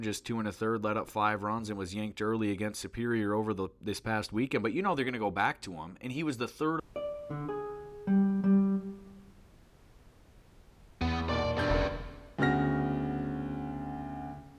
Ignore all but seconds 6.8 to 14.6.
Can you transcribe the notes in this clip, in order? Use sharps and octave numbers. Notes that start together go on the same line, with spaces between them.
D5
D3
G#4
G3
G3
E2 B3
B1 A#2 D5
E1 E2 G2 D5 G6
E1 C#2 F#2 D3
D2 C#3 B3 F#4 F6 A#6